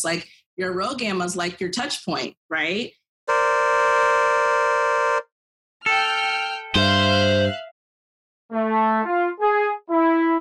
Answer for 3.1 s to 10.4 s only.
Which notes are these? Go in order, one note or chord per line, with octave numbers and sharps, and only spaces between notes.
A#4 C5 D5
A4 G5 F6 G6
G2 C5 E5 F5 F#6
A3
F4
G#4
E4